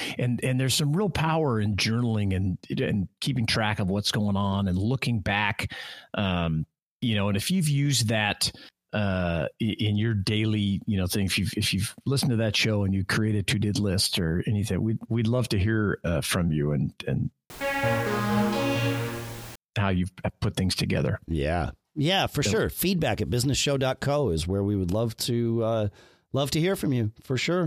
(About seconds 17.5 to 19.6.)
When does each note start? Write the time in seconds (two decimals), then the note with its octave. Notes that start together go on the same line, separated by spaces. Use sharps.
17.61 C#4
17.83 A#2
18.06 G#3
18.29 A#2
18.52 C#4
18.75 A#2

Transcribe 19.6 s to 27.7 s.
how you've put things together. Yeah, yeah, for so, sure. Feedback at businessshow.co is where we would love to uh, love to hear from you for sure.